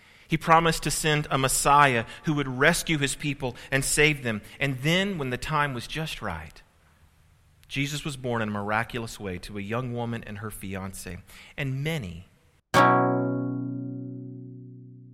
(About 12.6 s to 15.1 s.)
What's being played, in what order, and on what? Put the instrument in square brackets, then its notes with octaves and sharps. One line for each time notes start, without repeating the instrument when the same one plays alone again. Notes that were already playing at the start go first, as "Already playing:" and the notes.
[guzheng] B2 F#3 C#4 E4